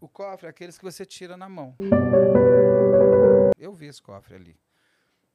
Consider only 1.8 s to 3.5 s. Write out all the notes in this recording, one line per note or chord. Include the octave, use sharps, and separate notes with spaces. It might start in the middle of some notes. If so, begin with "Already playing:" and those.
Already playing: G3
B2 D5
G3 C#5
B2 B4
G3
G3
C#5
G3 B4
B4
G3 A#4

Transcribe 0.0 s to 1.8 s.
O cofre é aqueles que você tira na mão.